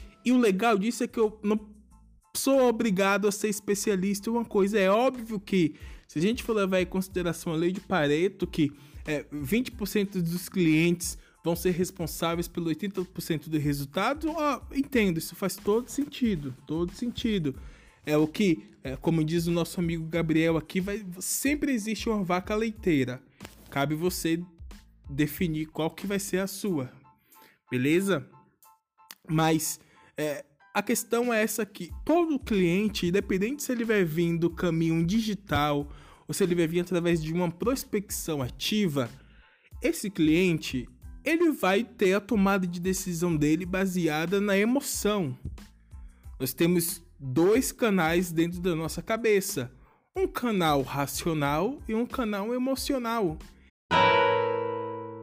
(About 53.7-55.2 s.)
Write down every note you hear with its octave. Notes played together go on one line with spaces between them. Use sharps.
A2 E4 A#4 B4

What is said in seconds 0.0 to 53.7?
E o legal disso é que eu não sou obrigado a ser especialista em uma coisa. É óbvio que, se a gente for levar em consideração a lei de Pareto, que é, 20% dos clientes vão ser responsáveis pelo 80% do resultado, ó, entendo, isso faz todo sentido, todo sentido. É o que, é, como diz o nosso amigo Gabriel aqui, vai, sempre existe uma vaca leiteira. Cabe você definir qual que vai ser a sua. Beleza? Mas é, a questão é essa aqui. Todo cliente, independente se ele vai vir do caminho digital ou se ele vai vir através de uma prospecção ativa, esse cliente ele vai ter a tomada de decisão dele baseada na emoção. Nós temos dois canais dentro da nossa cabeça: um canal racional e um canal emocional.